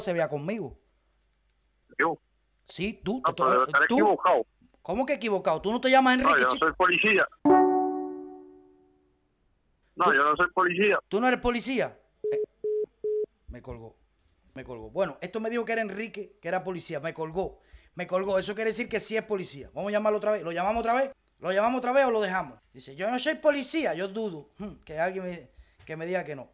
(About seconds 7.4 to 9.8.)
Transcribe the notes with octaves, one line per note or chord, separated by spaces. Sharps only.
D4 F#4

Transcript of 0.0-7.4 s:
se vea conmigo. Yo. Sí, tú. No, te- pero estaré tú. equivocado. ¿Cómo que equivocado? ¿Tú no te llamas No, Enrique? yo no soy policía.